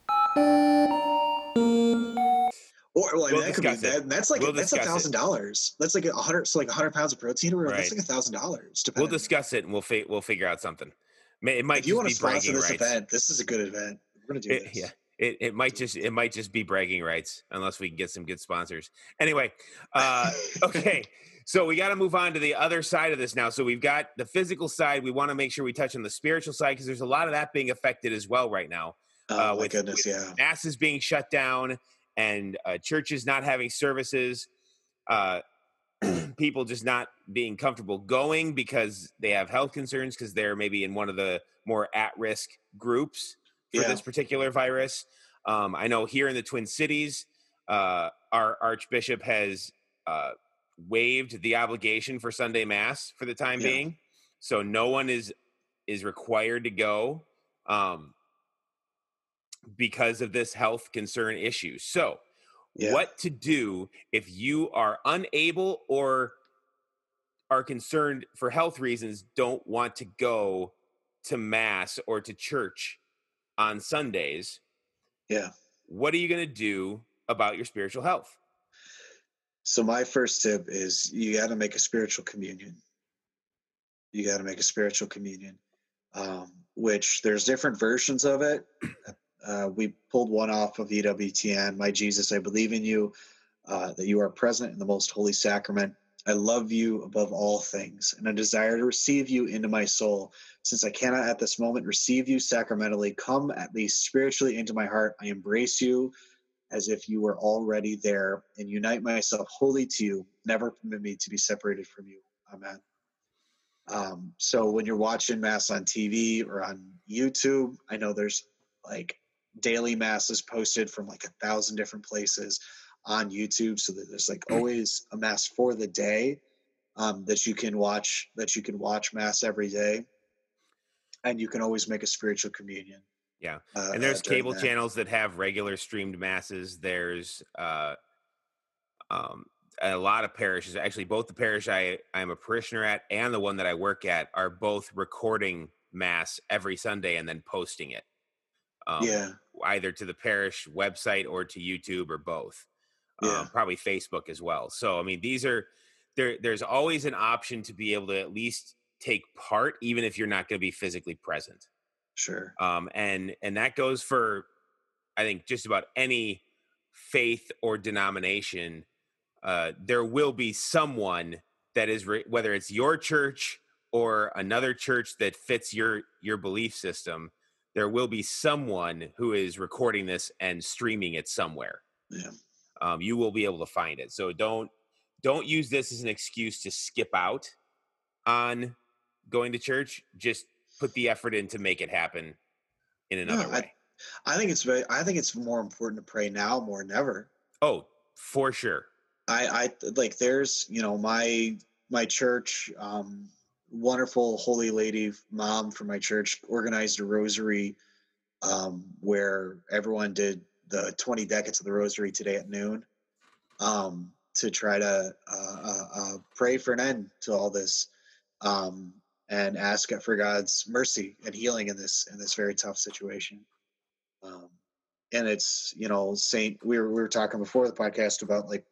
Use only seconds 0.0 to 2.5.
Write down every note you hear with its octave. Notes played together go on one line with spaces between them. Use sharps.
G#5 E6
D4 D5 G5
A#5
A#3 A#4
F#5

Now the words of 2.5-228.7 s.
or well, we'll that could be that, that's like we'll that's a thousand dollars. That's like a hundred so like a hundred pounds of protein or right. that's like a thousand dollars. We'll discuss it and we'll fi- we'll figure out something. It might if you want to sponsor this rights. event, this is a good event. We're gonna do it, this. Yeah. it, it might just it might just be bragging rights unless we can get some good sponsors. Anyway, uh, okay, so we got to move on to the other side of this now. So we've got the physical side. We want to make sure we touch on the spiritual side because there's a lot of that being affected as well right now. Oh uh, my with, goodness, with yeah. Masses being shut down and uh, churches not having services. Uh, people just not being comfortable going because they have health concerns because they're maybe in one of the more at-risk groups for yeah. this particular virus. Um, I know here in the Twin Cities, uh, our Archbishop has uh, waived the obligation for Sunday Mass for the time yeah. being, so no one is is required to go um, because of this health concern issue. So, yeah. what to do if you are unable or are concerned for health reasons, don't want to go to mass or to church on Sundays. Yeah. What are you going to do about your spiritual health? So my first tip is you got to make a spiritual communion. You got to make a spiritual communion, um, which there's different versions of it. Uh, we pulled one off of EWTN. My Jesus, I believe in you. Uh, that you are present in the most holy sacrament. I love you above all things, and I desire to receive you into my soul. Since I cannot at this moment receive you sacramentally, come at least spiritually into my heart. I embrace you as if you were already there and unite myself wholly to you. Never permit me to be separated from you. Amen. Um, so when you're watching Mass on TV or on YouTube, I know there's like daily masses posted from like a thousand different places on YouTube. So that there's like always a mass for the day um, that you can watch. That you can watch mass every day, and you can always make a spiritual communion. Yeah, uh, and there's uh, cable that. channels that have regular streamed masses. There's uh, um, a lot of parishes. Actually, both the parish I I'm a parishioner at and the one that I work at are both recording mass every Sunday and then posting it. Um, yeah, either to the parish website or to YouTube or both yeah. um, probably Facebook as well. So I mean, these are there. There's always an option to be able to at least take part, even if you're not going to be physically present. Sure. Um, and and that goes for, I think, just about any faith or denomination. Uh, there will be someone that is re- whether it's your church or another church that fits your your belief system there will be someone who is recording this and streaming it somewhere yeah um, you will be able to find it. So don't don't use this as an excuse to skip out on going to church. Just put the effort in to make it happen in another yeah, way. I, I think it's very. I think it's more important to pray now more than ever. Oh, for sure. I, I like. There's you know my my church. Um, wonderful holy lady mom from my church organized a rosary um, where everyone did the 20 decades of the rosary today at noon um, to try to uh, uh, uh, pray for an end to all this um, and ask for God's mercy and healing in this in this very tough situation. Um, and it's you know Saint we were we were talking before the podcast about like